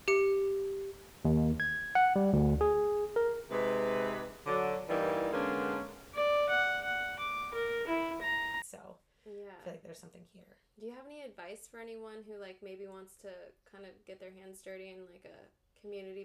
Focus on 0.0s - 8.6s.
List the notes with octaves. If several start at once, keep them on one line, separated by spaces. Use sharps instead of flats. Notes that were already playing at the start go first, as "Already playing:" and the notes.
G4 C#7
D#2
G#6
F#5
G3
D2
G#4
A#4
C3 G#3 D#4 B4
D3 F#3
G2 E3 G3 A#3 D#4 E4
D3 G#3 A#3 B3 C#4 D4
D5
F#5
F#5
D6
A#4
E4
A#5